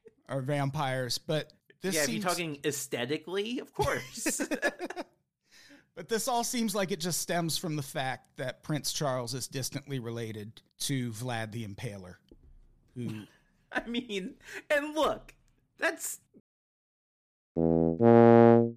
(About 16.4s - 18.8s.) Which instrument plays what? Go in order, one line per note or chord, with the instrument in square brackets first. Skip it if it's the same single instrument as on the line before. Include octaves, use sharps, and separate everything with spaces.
[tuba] E2
A#2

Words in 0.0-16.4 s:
are vampires, but this yeah. If you're talking aesthetically, of course. but this all seems like it just stems from the fact that Prince Charles is distantly related to Vlad the Impaler, who I mean, and look, that's